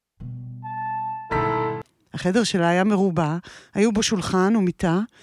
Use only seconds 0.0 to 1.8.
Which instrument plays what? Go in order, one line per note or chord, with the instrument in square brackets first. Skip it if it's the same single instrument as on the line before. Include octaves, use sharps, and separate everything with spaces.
[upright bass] B2 G3
[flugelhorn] A5
[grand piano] G#2 D#3 B6 [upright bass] B2 G3 [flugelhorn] E4 [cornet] A4